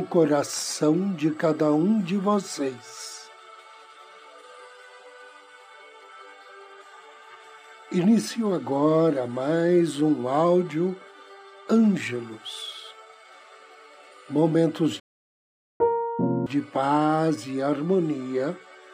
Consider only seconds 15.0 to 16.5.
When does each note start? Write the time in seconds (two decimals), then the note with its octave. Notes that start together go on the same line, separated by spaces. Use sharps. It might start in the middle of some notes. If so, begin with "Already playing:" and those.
15.80 A#4
16.19 C3 F3 A#3 C#4 F4